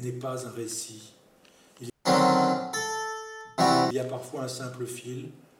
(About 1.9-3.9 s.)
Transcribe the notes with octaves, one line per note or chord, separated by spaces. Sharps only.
D3 D#3 F#3 C4 C#4
A4
C3 E3 G3 F#4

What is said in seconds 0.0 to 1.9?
n'est pas un récit. Il